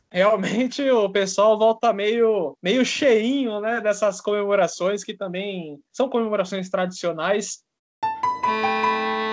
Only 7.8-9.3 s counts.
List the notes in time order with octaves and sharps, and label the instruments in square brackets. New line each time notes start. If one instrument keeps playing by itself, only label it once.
[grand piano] A5
B5
[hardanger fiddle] A3 [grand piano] B5
[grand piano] G5
B5